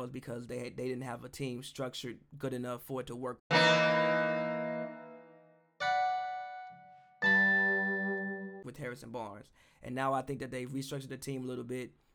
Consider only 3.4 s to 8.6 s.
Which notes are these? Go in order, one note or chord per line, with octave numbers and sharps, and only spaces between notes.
E3 A#3 D#4
D5 F#5 B5
G2 G3 A5 B5 A6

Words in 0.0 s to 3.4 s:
was because they they didn't have a team structured good enough for it to work